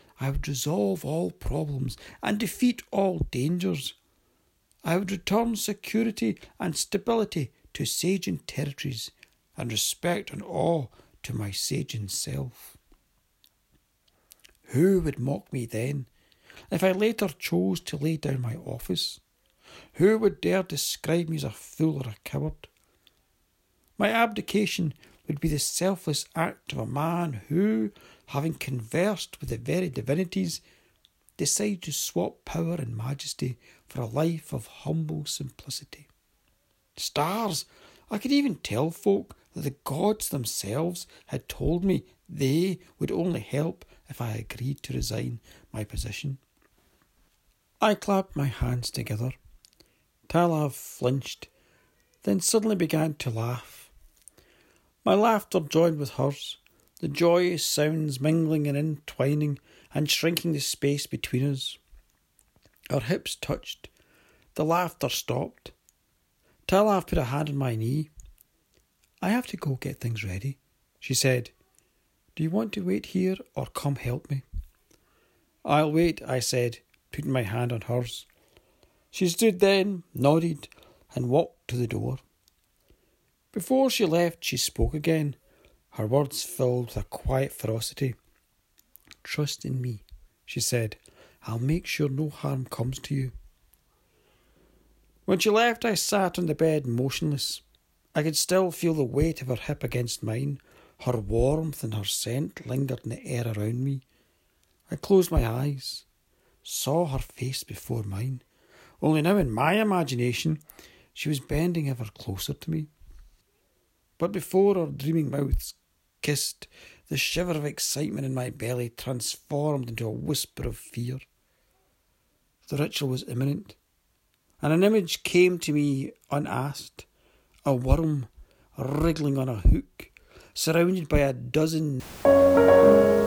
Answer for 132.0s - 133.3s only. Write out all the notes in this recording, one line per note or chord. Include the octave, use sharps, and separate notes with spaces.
F#2 C#5
F#2 A#4
C#5
G#3